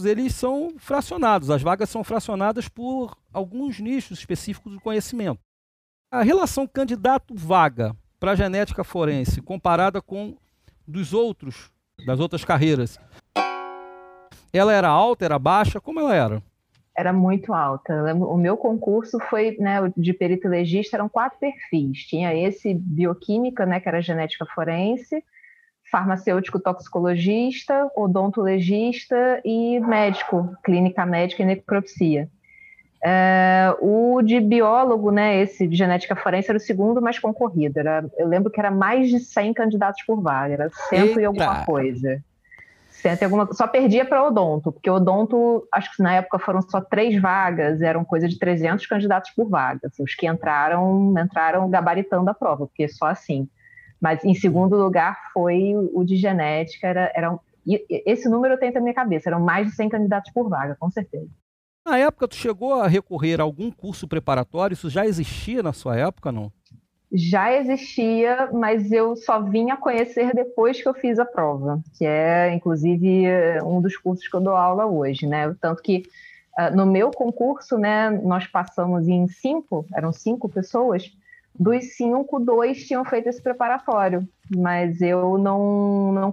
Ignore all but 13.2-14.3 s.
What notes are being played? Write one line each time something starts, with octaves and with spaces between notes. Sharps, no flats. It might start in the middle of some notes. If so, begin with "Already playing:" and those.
C#4 F#4 B4 G5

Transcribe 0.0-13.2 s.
eles são fracionados, as vagas são fracionadas por alguns nichos específicos do conhecimento. A relação candidato-vaga para a genética forense comparada com dos outros, das outras carreiras,